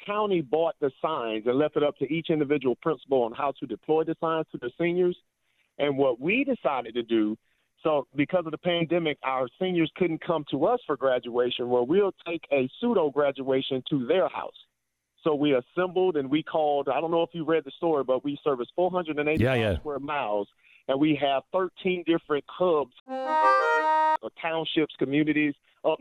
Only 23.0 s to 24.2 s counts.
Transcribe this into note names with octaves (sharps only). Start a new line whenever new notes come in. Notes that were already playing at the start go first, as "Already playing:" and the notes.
C4
D#4
G4 C5
A#4 D#5
D#4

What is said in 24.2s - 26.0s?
or townships, communities up